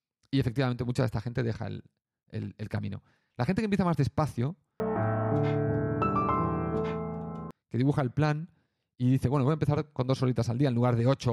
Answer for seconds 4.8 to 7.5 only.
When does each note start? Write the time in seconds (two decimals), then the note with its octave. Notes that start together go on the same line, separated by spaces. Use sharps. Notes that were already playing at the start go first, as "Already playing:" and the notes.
Already playing: B1 F#3 A3
4.96 A2
5.32 D3
5.67 E1
6.02 G3 E6
6.16 D6
6.29 C6 E6
6.38 E2
6.73 A3